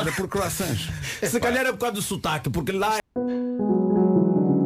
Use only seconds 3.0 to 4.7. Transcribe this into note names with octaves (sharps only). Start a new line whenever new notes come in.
B3
G#3
F#3
G#3
F#3
E3
D3
C#3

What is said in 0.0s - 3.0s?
Era por croissants. Se calhar é por causa do sotaque, porque lá